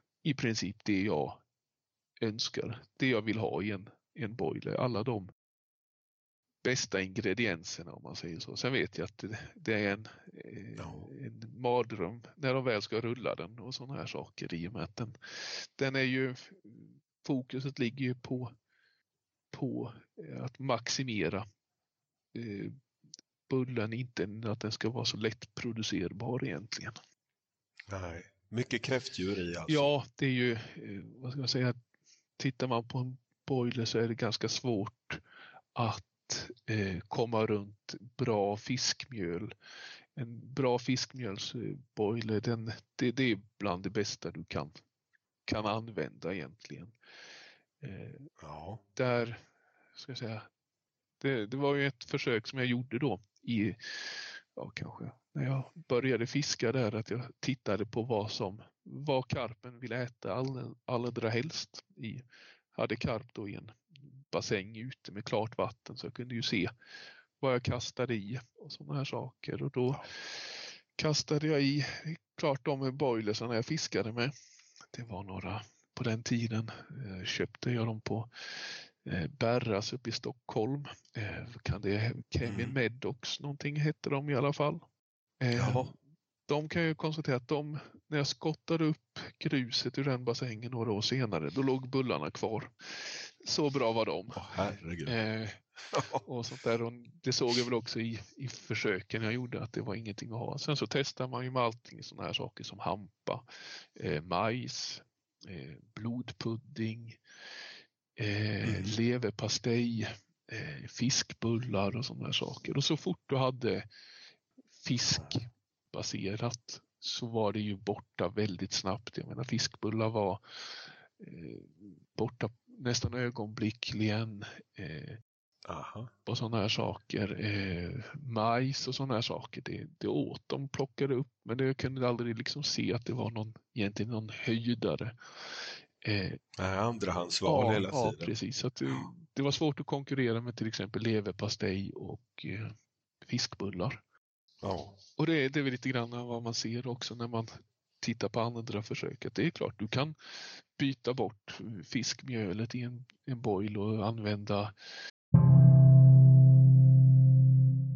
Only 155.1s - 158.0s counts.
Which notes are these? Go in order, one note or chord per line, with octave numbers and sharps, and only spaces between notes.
C3 E3 F3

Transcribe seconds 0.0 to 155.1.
i princip det jag önskar, det jag vill ha i en, en boiler. Alla de bästa ingredienserna om man säger så. Sen vet jag att det, är en, no. en mardröm när de väl ska rulla den och sådana här saker i och med att den, den är ju fokuset ligger ju på, på att maximera eh, bullen, inte att den ska vara så lättproducerbar egentligen. Nej, mycket kräftdjur i alltså? Ja, det är ju, eh, vad ska man säga, tittar man på en boiler så är det ganska svårt att eh, komma runt bra fiskmjöl. En bra fiskmjölsboiler, den, det, det är bland det bästa du kan, kan använda egentligen. Eh, ja. Där, ska jag säga, det, det, var ju ett försök som jag gjorde då i, ja kanske när jag började fiska där att jag tittade på vad som, vad karpen vill äta all, allra helst. I, hade karp då i en bassäng ute med klart vatten så jag kunde ju se vad jag kastade i och sådana här saker och då kastade jag i klart de boilersarna jag fiskade med. Det var några på den tiden. Eh, köpte jag dem på eh, Berras uppe i Stockholm. Eh, kan det Kevin mm. Maddox någonting hette de i alla fall. Jaha. De kan ju konstatera att de, när jag skottade upp gruset ur den bassängen några år senare, då låg bullarna kvar. Så bra var de. Oh, herregud. Eh, och sånt där. Och det såg jag väl också i, i försöken jag gjorde att det var ingenting att ha. Sen så testar man ju med allting sådana här saker som hampa, eh, majs, eh, blodpudding, eh, mm. leverpastej, eh, fiskbullar och sådana här saker. Och så fort du hade fiskbaserat så var det ju borta väldigt snabbt. Jag menar fiskbullar var eh, borta nästan ögonblickligen. Eh, Aha. och sådana här saker. Eh, majs och sådana här saker. Det, det åt de, plockade upp men det kunde aldrig liksom se att det var någon, egentligen någon höjdare. Eh, Andrahandsval ja, hela tiden. Ja, precis. Så det, det, var svårt att konkurrera med till exempel leverpastej och eh, fiskbullar. Ja. Och det, det är väl lite grann vad man ser också när man tittar på andra försöket. Det är klart, du kan byta bort fiskmjölet i en, en boil och använda